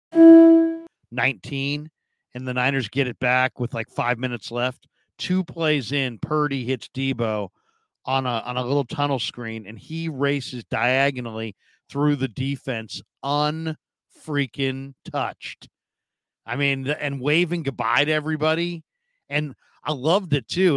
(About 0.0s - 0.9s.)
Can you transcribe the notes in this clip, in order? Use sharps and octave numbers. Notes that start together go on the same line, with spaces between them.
E4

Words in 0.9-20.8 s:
19, and the Niners get it back with like five minutes left. Two plays in, Purdy hits Deebo on a on a little tunnel screen, and he races diagonally through the defense, unfreaking touched. I mean, and waving goodbye to everybody. And I loved it too.